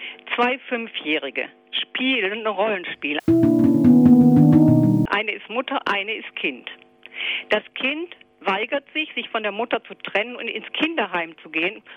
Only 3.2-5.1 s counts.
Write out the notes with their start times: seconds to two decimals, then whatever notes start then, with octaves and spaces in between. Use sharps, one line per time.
3.28 B2 E4
3.43 A#3 D4
3.59 A#3 C#4
3.75 D#3
3.84 B3
3.90 D#3
4.06 A#3 B3
4.21 D#3
4.36 D#3 D4
4.52 D#3 D#4
4.68 B2
4.83 G3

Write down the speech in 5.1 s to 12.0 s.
Eine ist Mutter, eine ist Kind. Das Kind weigert sich, sich von der Mutter zu trennen und ins Kinderheim zu gehen.